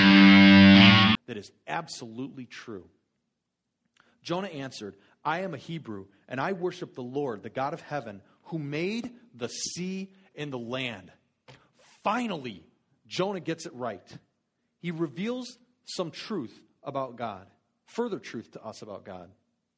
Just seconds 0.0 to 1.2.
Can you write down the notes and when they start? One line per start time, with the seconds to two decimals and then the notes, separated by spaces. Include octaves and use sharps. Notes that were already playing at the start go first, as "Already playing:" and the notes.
Already playing: G2
0.75 A2